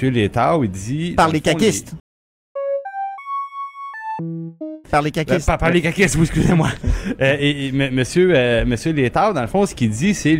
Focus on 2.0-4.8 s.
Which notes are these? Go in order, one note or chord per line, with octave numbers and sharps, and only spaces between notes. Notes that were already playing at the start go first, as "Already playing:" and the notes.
C#5
G5
C#6
A5
E3
D#4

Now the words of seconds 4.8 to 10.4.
par les caquistes. par, les caquistes, oui, excusez-moi. et, et Monsieur, Monsieur Létard, dans le fond, ce qu'il dit, c'est